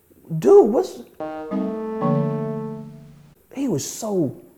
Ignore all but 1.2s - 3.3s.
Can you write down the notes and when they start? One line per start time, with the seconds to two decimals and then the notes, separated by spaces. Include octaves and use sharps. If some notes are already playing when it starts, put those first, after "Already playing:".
Already playing: D#3
1.51 G3 A3 C4 D#4
2.01 D3 F3 A#3 D4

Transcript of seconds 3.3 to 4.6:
he was so